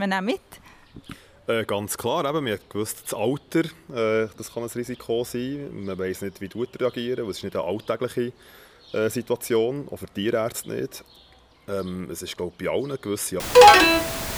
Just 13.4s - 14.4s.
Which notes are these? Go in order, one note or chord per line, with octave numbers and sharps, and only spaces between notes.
B4
G#4
A3
F#4
E4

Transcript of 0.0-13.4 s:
man auch mit? Äh, ganz klar, eben, man hat gewusst, das Alter, äh, das kann ein Risiko sein. Man weiß nicht, wie du reagieren, weil es ist nicht eine alltägliche äh, Situation, auch für Tierärzte nicht. Ähm, es war, glaube ich, bei allen eine gewisse